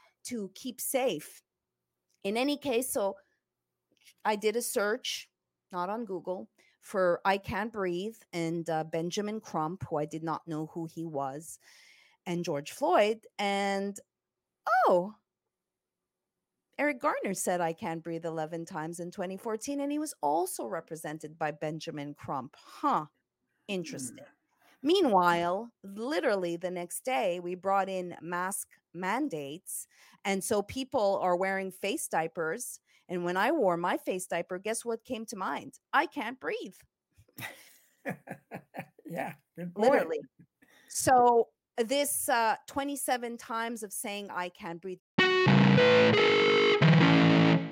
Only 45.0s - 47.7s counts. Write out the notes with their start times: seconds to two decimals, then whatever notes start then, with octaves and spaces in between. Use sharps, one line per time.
45.19 F#4
45.47 C#3 G3
45.78 A2 B4
46.13 G#4 A#4
46.82 D#3 F3
47.01 E3 C#4